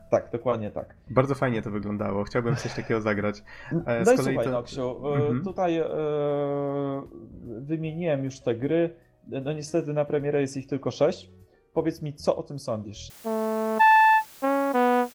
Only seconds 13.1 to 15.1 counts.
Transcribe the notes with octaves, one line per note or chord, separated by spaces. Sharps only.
A3
A5
C#4
B3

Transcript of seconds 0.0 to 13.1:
Tak, dokładnie tak. Bardzo fajnie to wyglądało, chciałbym coś takiego zagrać. Z no i słuchaj, to... Noksiu, mhm. tutaj e, wymieniłem już te gry, no niestety na premierę jest ich tylko 6. powiedz mi, co o tym sądzisz?